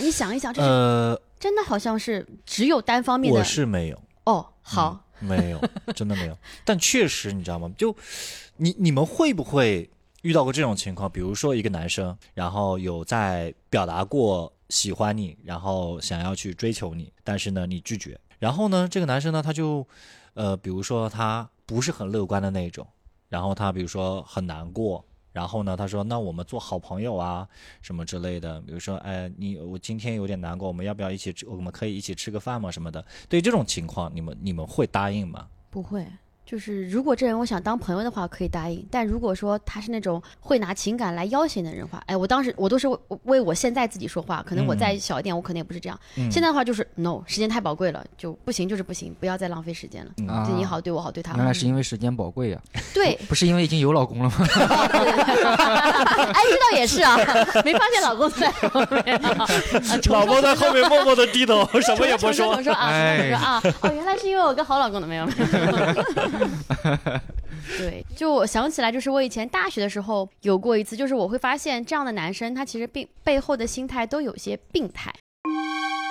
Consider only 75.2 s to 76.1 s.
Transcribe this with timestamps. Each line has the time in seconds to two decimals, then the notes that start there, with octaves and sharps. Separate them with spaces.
75.45 D#4 G5 C#6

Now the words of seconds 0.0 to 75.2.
你想一想，这是、呃，真的好像是只有单方面的我是没有。哦。好，没有，真的没有。但确实，你知道吗？就你你们会不会遇到过这种情况？比如说一个男生，然后有在表达过喜欢你，然后想要去追求你，但是呢你拒绝。然后呢，这个男生呢他就，呃，比如说他不是很乐观的那种，然后他比如说很难过。然后呢，他说：“那我们做好朋友啊，什么之类的。比如说，哎，你我今天有点难过，我们要不要一起吃？我们可以一起吃个饭吗？什么的。对这种情况，你们你们会答应吗？不会，就是如果这人我想当朋友的话，可以答应；但如果说他是那种会拿情感来要挟的人的话，哎，我当时我都是为为我现在自己说话，可能我再小一点，我可能也不是这样。嗯现在的话就是 no，时间太宝贵了，就不行就是不行，不要再浪费时间了。嗯啊就你好对我好对他好。原来是因为时间宝贵呀，对，不是因为已经有老公了吗？哎，这倒也是啊，没发现老公在后面老公在后面默默的低头， 什么也不说重说。啊，说啊，哦，原来是因为我跟好老公的，没有没有。对，就我想起来，就是我以前大学的时候有过一次，就是我会发现这样的男生，他其实背背后的心态都有些病态。